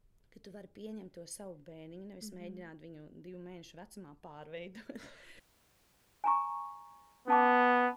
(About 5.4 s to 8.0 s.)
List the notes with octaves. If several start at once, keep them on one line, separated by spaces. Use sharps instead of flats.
G#5 A#5 C#6
B3 C#4 A5 D6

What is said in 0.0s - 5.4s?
ka tu vari pieņemt to savu bērniņu, nevis mm -hmm. mēģināt viņu divu mēnešu vecumā pārveidot,